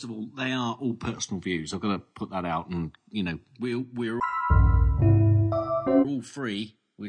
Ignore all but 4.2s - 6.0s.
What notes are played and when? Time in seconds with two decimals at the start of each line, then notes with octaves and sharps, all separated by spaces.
4.21 B5 C6 E6 F6 B6
4.50 A#1 E2 G2 C#3
4.98 G#2 C3 E4
5.52 E5 D6
5.87 C#4 F#4 C5